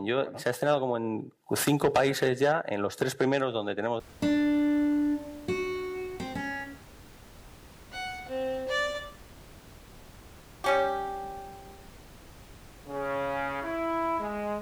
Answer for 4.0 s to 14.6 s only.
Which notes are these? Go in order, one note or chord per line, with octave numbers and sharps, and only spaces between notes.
D4
F#4
C4
C#4
F#5
C4
D5
G3 C#4 G4
C#3
E4
G#3